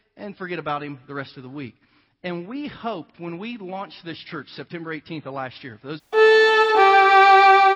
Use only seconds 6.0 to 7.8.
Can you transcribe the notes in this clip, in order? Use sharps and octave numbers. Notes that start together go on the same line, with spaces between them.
A4
G4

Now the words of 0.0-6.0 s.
and forget about him the rest of the week. And we hoped when we launched this church September 18th of last year, for those